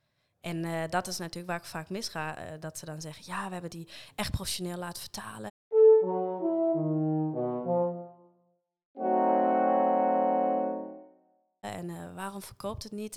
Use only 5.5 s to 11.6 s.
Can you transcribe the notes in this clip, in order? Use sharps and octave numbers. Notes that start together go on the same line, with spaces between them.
A4
F#3
E4
D#3
B2
F3
F#3 A3 C4 D#4 F#4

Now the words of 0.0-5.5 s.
En eh, dat is natuurlijk waar ik vaak misga. eh, dat ze dan zeggen, ja, we hebben die echt professioneel laten vertalen.